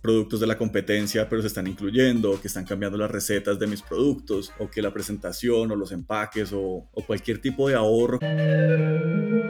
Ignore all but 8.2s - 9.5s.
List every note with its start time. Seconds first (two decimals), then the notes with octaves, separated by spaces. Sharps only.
8.21 D#3 D5
8.37 D5
8.47 C#5
8.57 C5
8.67 B4
8.77 D#3 A#4
8.96 E3
9.14 G#3
9.32 A3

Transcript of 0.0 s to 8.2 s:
productos de la competencia, pero se están incluyendo, que están cambiando las recetas de mis productos, o que la presentación o los empaques o, cualquier tipo de ahorro